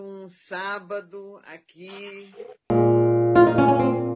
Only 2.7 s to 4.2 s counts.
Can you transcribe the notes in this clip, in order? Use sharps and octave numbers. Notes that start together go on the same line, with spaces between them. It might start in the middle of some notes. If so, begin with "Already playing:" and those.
Already playing: A#2 G#3
F4
D#4
C#4
C#4
C4